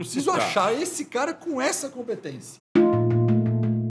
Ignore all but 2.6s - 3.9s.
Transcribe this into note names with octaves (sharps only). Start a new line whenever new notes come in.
A3 D#4 F4
A#2
A#2
A3
A#2
A3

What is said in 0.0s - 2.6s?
Preciso Tá. achar esse cara com essa competência.